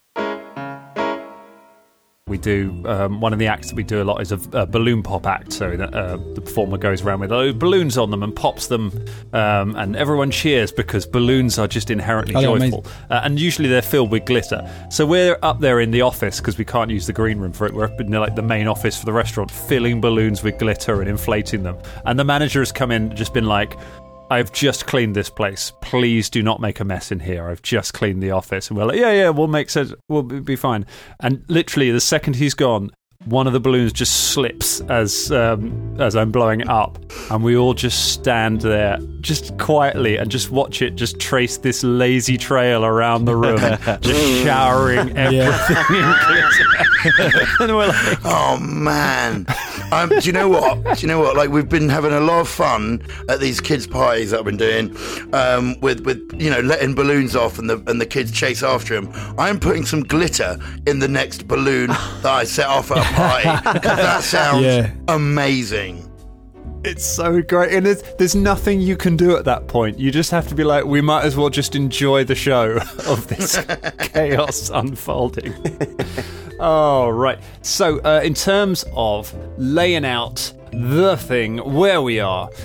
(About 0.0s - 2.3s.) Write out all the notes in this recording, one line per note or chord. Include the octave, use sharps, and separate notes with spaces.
G#3 C#4 E4 A#4
C#3
G#3 C#4 E4 A#4